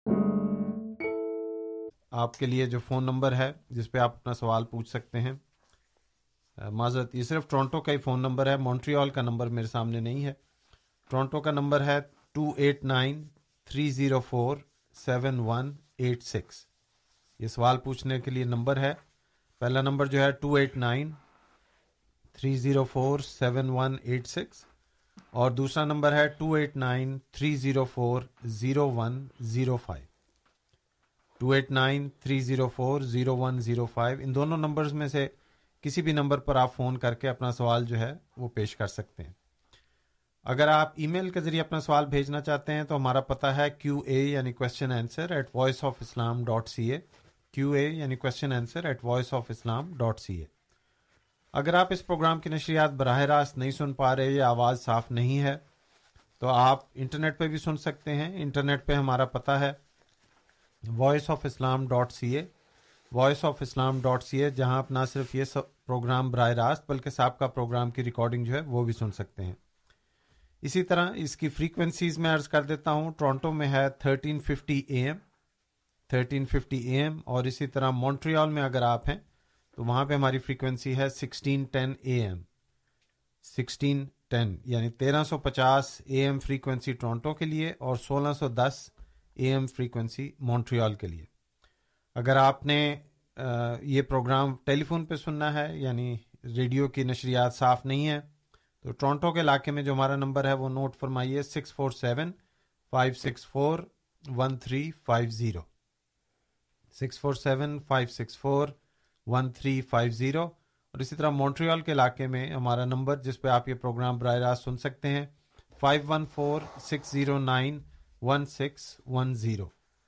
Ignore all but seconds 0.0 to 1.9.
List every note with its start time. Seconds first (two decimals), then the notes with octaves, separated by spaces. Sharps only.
0.06 G1 G2 G#3 A3
1.00 E4 A4 C#7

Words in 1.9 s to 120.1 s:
آپ کے لیے جو فون نمبر ہے، جس پہ آپ اپنا سوال پوچھ سکتے ہیں معذرت، یہ صرف ٹورنٹو کا ہی فون نمبر ہے، مونٹریال کا نمبر میرے سامنے نہیں ہے۔ ٹورنٹو کا نمبر ہے two eight nine three zero four seven one eight six. یہ سوال پوچھنے کے لیے نمبر ہے۔ پہلا نمبر جو ہے two eight nine three zero four seven one eight six اور دوسرا نمبر ہے two eight nine three zero four zero one zero five two eight nine three zero four zero one zero five ان دونوں numbers میں سے کسی بھی number پر آپ phone کر کے اپنا سوال جو ہے وہ پیش کر سکتے ہیں۔ اگر آپ ای میل کے ذریعے اپنا سوال بھیجنا چاہتے ہیں تو ہمارا پتا ہے کیو اے یعنی question answer at voice of Islam dot C A Q A یعنی question answer at voice of Islam dot C A اگر آپ اس پروگرام کی نشریات براہ راست نہیں سن پا رہے یا آواز صاف نہیں ہے، تو آپ انٹرنیٹ پہ بھی سن سکتے ہیں۔ انٹرنیٹ پہ ہمارا پتا ہے۔ Voice of Islam dot C A voice of Islam dot C A جہاں آپ نہ صرف یہ پروگرام براہ راست، بلکہ سابقہ پروگرام کی ریکارڈنگ جو ہے وہ بھی سن سکتے ہیں۔ اسی طرح اس کی فریکوینسیز میں عرض کر دیتا ہوں ٹورانٹو میں ہے thirteen fifty A M, thirteen fifty A M, اور اسی طرح مونٹریال میں اگر آپ ہیں تو وہاں پہ ہماری فریکوینسی ہے sixteen ten A M sixteen ten یعنی تیرہ سو پچاس اے ایم فریکوینسی ٹورانٹو کے لیے اور سولہ سو دس اے ایم فریکوینسی مونٹریال کے لیے. اگر آپ نے یہ پروگرام ٹیلی فون پہ سننا ہے یعنی ریڈیو کی نشریات صاف نہیں ہے تو ٹورانٹو کے علاقے میں جو ہمارا نمبر ہے، وہ نوٹ فرمائیے six four seven five six four one three five zero six four seven five six four one three five zero اور اسی طرح مونٹریال کے علاقے میں ہمارا نمبر جس پہ آپ یہ پروگرام براہ راست سن سکتے ہیں five one four six zero nine one six one zero